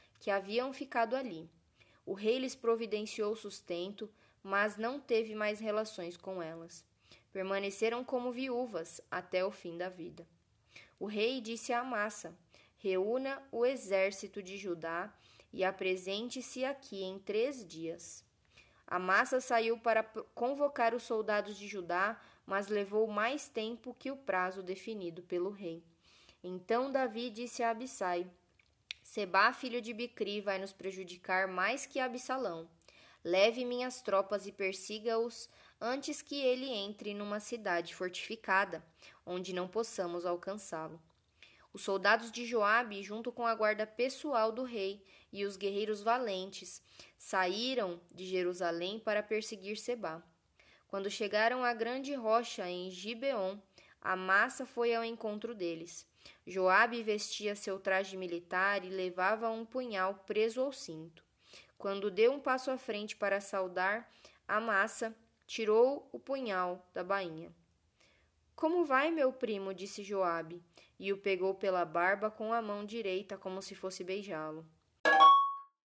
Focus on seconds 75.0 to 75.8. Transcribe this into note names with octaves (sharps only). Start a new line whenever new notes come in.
C#5
G5
C#6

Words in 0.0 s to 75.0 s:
que haviam ficado ali. O rei lhes providenciou sustento, mas não teve mais relações com elas. Permaneceram como viúvas até o fim da vida. O rei disse a Amassa: Reúna o exército de Judá e apresente-se aqui em três dias. A massa saiu para convocar os soldados de Judá, mas levou mais tempo que o prazo definido pelo rei. Então Davi disse a Abissai: Seba, filho de Bicri, vai nos prejudicar mais que Absalão. Leve minhas tropas e persiga-os antes que ele entre numa cidade fortificada, onde não possamos alcançá-lo. Os soldados de Joabe, junto com a guarda pessoal do rei e os guerreiros valentes, saíram de Jerusalém para perseguir Seba. Quando chegaram à grande rocha em Gibeon, a massa foi ao encontro deles. Joabe vestia seu traje militar e levava um punhal preso ao cinto. Quando deu um passo à frente para saudar a massa, tirou o punhal da bainha. Como vai, meu primo? disse Joabe, e o pegou pela barba com a mão direita, como se fosse beijá-lo.